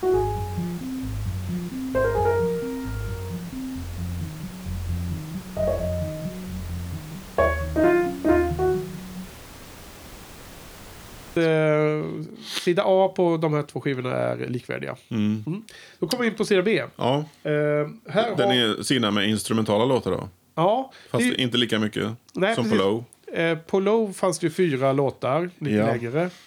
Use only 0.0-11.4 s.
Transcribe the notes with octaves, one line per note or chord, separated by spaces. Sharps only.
F#4
G#1 G#4
F#2
F3
C4
G#1
F#2
F3
C4
G#1 C5
A#4
F#2 G#4
A#4
F3
C4
G#1
F#2
F3
C4
F1
F2
D#3
F#3
F1
F2
D#3
F#3
F1 D#5
C#5
F2 D#5
D#3
F#3
F1
F2
D#3
F#3
D#2 C#5
D#3
D#4
F#3 F4
C#4
D#4
D#2 F4
D#3
F#4
F#3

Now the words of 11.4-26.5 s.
eh, sida A på de här två skivorna är likvärdiga. Mm. Då kommer vi in på sida B. Ja, Eh, här den har, är sida med instrumentala låtar då. ja, Fast det- inte lika mycket Nej, som precis. på Low. Eh, på Low fanns det ju fyra låtar, lite Ja. längre.